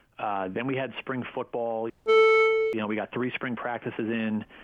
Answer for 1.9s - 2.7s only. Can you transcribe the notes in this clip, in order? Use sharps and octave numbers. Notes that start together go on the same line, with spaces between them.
A4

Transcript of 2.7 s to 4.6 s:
You know, we got three spring practices in.